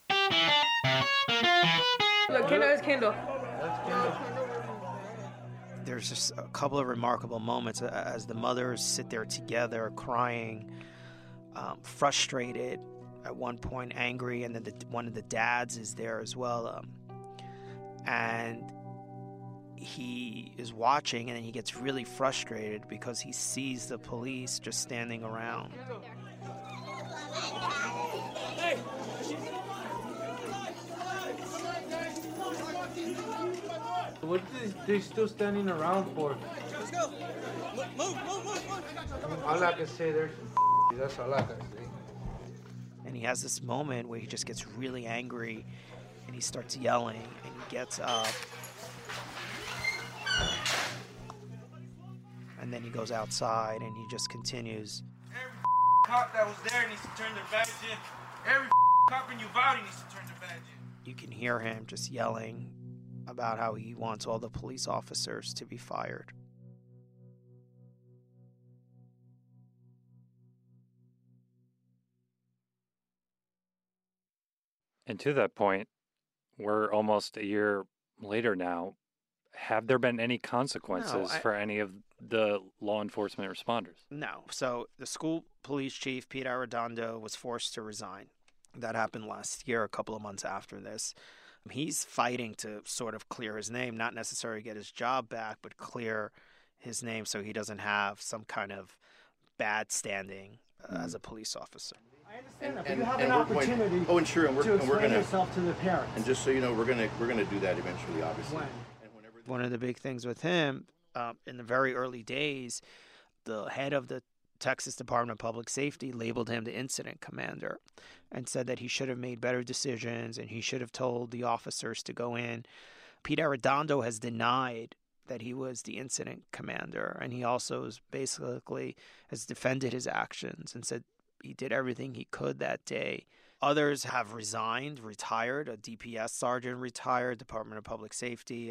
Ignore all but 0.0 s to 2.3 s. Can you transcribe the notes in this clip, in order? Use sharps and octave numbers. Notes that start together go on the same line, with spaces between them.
G4
E3
D4
A#5
C3
C#5
A#3
F4
E3
B4
G#4